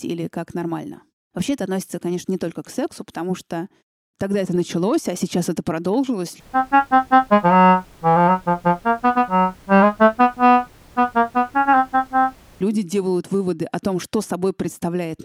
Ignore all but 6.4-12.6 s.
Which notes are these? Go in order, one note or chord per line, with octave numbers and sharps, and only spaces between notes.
C4
C#4
C4
C4
G#3
F3
F#3
E3
F3
F#3
F3
F3
A#3
B3
B3
F#3
G3
G#3
A3
B3
B3
B3
A#3
B3
C#4
C#4
C4
C4
C4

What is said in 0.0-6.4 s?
или как нормально. Вообще это относится, конечно, не только к сексу, потому что Тогда это началось, а сейчас это продолжилось.